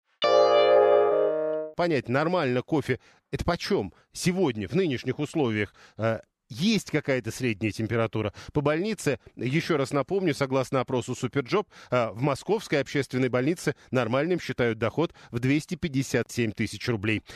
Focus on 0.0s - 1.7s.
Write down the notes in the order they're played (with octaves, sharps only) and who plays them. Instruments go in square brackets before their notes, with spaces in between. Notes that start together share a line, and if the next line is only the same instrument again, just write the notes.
[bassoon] A#2 [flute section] G#4 C5 [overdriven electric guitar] D5
[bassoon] D#3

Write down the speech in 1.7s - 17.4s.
понять, нормально кофе, это почем сегодня, в нынешних условиях? Э, есть какая-то средняя температура. По больнице, еще раз напомню, согласно опросу SuperJob, э, в московской общественной больнице нормальным считают доход в 257 тысяч рублей.